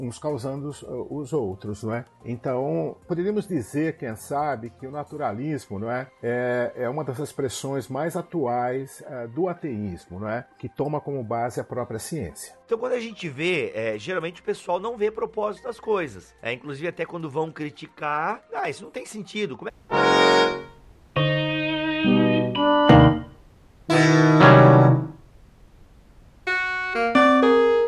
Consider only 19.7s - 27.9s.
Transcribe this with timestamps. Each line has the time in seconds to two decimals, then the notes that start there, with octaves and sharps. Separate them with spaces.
19.92 F#1 C#3 G#3 F#4 A#4
21.16 D3 D#4 C5 C#6
22.04 B2 G3 B3 G4
22.56 D4 B5
22.89 D#2 C3 D#3 A#3
23.90 B2 D#3 E4
24.40 C3 F#3 G3 C#4
26.47 F#4
26.95 A#3
27.15 C4 D5
27.43 G#4 A#4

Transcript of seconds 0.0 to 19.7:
uns causando os, os, outros, não é? Então, poderíamos dizer, quem sabe, que o naturalismo, não é, é, é uma das expressões mais atuais do ateísmo, não é, que toma como base a própria ciência. Então, quando a gente vê, é, geralmente o pessoal não vê propósito das coisas. É, inclusive, até quando vão criticar, ah, isso não tem sentido. Como